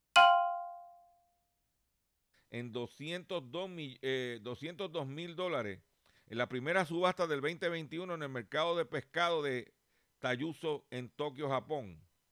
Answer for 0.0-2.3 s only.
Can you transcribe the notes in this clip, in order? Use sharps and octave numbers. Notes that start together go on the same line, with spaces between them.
F5 G5 C6 F6 D#7 F#7